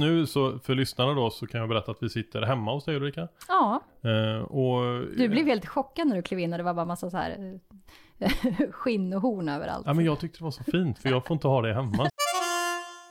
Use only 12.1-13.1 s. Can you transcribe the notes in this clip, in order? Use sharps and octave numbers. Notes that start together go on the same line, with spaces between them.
D5
F5
F#4
F4